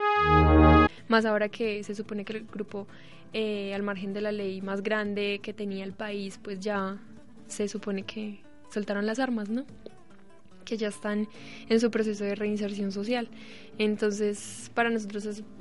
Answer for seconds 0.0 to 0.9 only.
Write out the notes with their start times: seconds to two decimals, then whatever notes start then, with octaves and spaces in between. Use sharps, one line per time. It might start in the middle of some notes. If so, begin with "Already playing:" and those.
Already playing: G#4
0.18 D#2 D#3
0.47 G#4